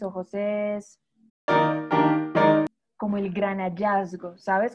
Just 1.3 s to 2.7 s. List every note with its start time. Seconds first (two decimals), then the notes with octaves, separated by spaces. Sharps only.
1.48 D#3 A#3 D#4 A#4 D5
1.91 D#3 A#3 D4 G4 A#4
2.35 D#3 G#3 D#4 A#4 D5